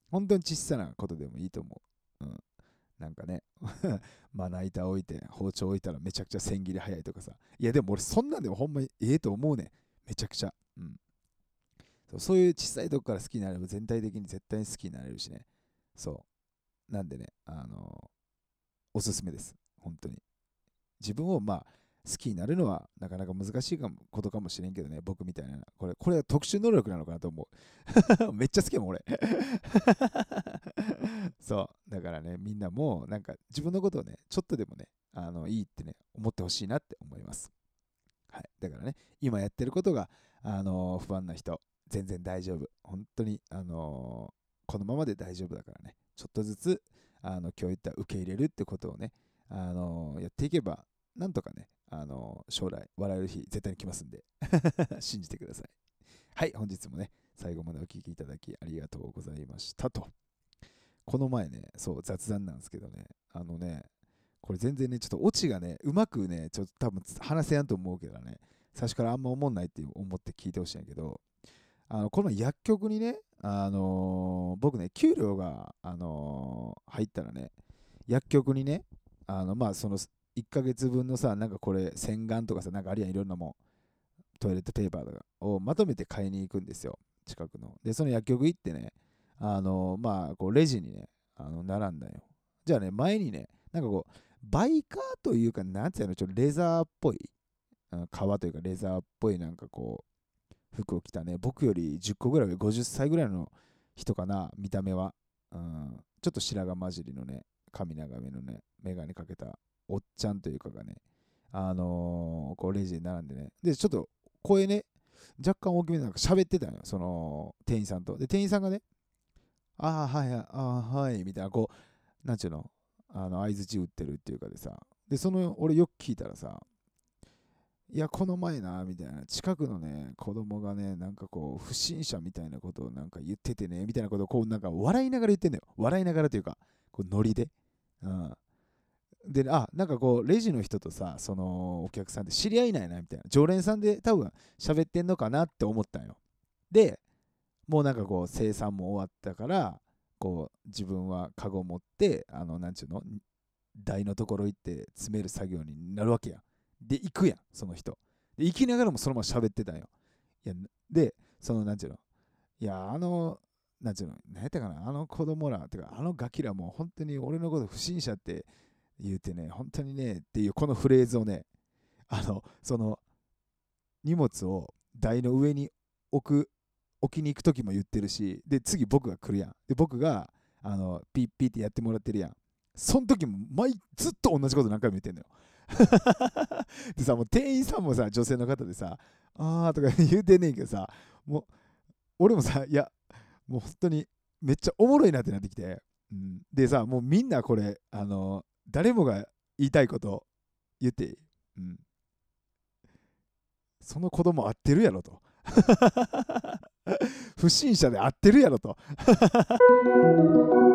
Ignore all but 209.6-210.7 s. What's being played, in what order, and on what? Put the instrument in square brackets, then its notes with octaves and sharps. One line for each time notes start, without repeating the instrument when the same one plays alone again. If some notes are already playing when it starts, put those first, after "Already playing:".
Already playing: [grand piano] B4
[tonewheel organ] B3
F#4
E3
D#4
B3
F#4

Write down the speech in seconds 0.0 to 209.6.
本当に小さなことでもいいと思う。うん。なんかね、まな板置いて、包丁置いたらめちゃくちゃ千切り早いとかさ。いや、でも俺そんなんでもほんまにええと思うねん。めちゃくちゃ。うん。そうそういう小さいとこから好きになれば全体的に絶対に好きになれるしね。そう。なんでね、あのー、おすすめです。本当に。自分をまあ好きになるのはなかなか難しいかもことかもしれんけどね、僕みたいな。これ、これは特殊能力なのかなと思う。めっちゃ好きやもん、俺。そう。だからね、みんなもなんか自分のことをね、ちょっとでもね、あのいいってね、思ってほしいなって思います。はい。だからね、今やってることが、あの不安な人、全然大丈夫。本当に、あのこのままで大丈夫だからね、ちょっとずつ、あの今日言った受け入れるってことをね、あのやっていけば、なんとかね、あの将来笑える日絶対に来ますんで信じてください。はい、本日もね、最後までお聴きいただきありがとうございましたと。この前ね、そう、雑談なんですけどね、あのね、これ全然ね、ちょっとオチがね、うまくね、ちょっと多分話せやんと思うけどね、最初からあんま思んないって思って聞いてほしいんやけど、あのこの薬局にね、あのー、僕ね、給料が、あのー、入ったらね、薬局にね、あのまあその 1ヶ月分のさ、なんかこれ、洗顔とかさ、なんかあるやん、いろんなもん。トイレットペーパーとかをまとめて買いに行くんですよ、近くの。で、その薬局行ってね、あの、まあ、こう、レジにね、あの並んだよ。じゃあね、前にね、なんかこう、バイカーというか、なんつうの、ちょっとレザーっぽい、革というかレザーっぽいなんかこ う、服を着たね、僕より10個ぐらい上、50歳ぐらいの 人かな、見た目は。うん、ちょっと白髪混じりのね、髪長めのね、眼鏡かけたおっちゃんというかがね、あのー、こうレジに並んでね、で、ちょっと声ね、若干大きめでなんか喋ってたのよ、その店員さんと。で、店員さんがね、ああ、はい、ああ、はい、みたいな、こう、なんちゅうの、あの、相づち打ってるっていうかでさ、で、その、俺よく聞いたらさ、いや、この前な、みたいな、近くのね、子供がね、なんかこう、不審者みたいなことをなんか言っててね、みたいなことをこう、なんか笑いながら言ってんだよ。笑いながらというか、こう、ノリで。うん。で、あ、なんかこう、レジの人とさ、そのお客さんって知り合いないな、みたいな。常連さんで多分喋ってんのかなって思ったんよ。で、もうなんかこう、生産も終わったから、こう、自分はカゴ持って、あの、なんちゅうの、台のところ行って詰める作業になるわけや。で、行くやん、その人。で、行きながらもそのまま喋ってたんよ。いや、で、その、なんちゅうの、いや、あの、なんちゅうの、何やったかな、あの子供ら、てか、あのガキらも本当に俺のこと不審者って言うてね、本当にね、っていうこのフレーズをね、あの、その、荷物を台の上に置く、置きに行く時も言ってるし、で、次僕が来るやん。で、僕が、あの、ピッピッってやってもらってるやん。その時も毎、ずっと同じこと何回も言ってんのよ。でさ、もう店員さんもさ、女性の方でさ、あーとか言うてんねんけどさ、もう、俺もさ、いや、もう本当にめっちゃおもろいなってなってきて、うん、でさ、もうみんなこれ、あの、誰もが言いたいこと言って、うん、その子供合ってるやろと。不審者で合ってるやろと。